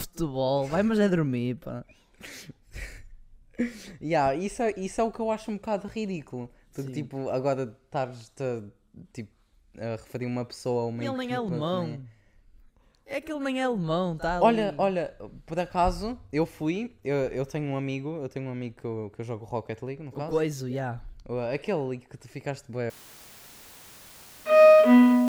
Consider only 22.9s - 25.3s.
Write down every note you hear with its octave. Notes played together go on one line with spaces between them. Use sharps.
D#5
B3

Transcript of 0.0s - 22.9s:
futebol. Vai, mas é dormir, pá. Yeah, isso, é, isso é o que eu acho um bocado ridículo. Porque, tipo, agora estás-te tipo, a referir uma pessoa a uma Ele nem é alemão. nem- É que ele nem é alemão, tá? ali. Olha, olha, por acaso, eu fui, eu, eu tenho um amigo, eu tenho um amigo que eu, que eu jogo Rocket League, no O caso. coiso, já. Aquele que tu ficaste bem